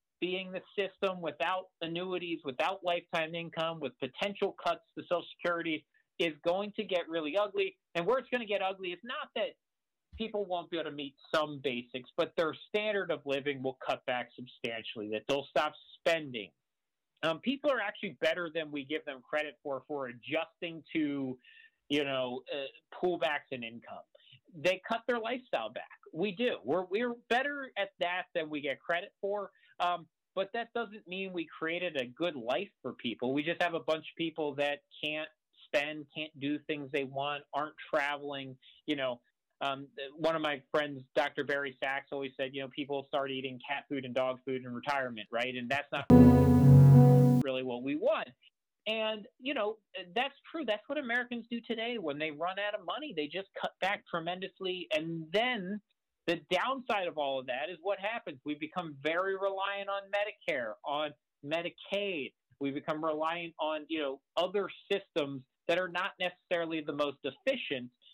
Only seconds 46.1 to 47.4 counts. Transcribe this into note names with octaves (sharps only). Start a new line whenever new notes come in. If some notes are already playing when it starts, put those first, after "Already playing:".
Already playing: F2 C#3 B3
F#2 C#3
B3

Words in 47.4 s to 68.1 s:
really what we want. And, you know, that's true. That's what Americans do today. When they run out of money, they just cut back tremendously. And then the downside of all of that is what happens. We become very reliant on Medicare, on Medicaid. We become reliant on, you know, other systems that are not necessarily the most efficient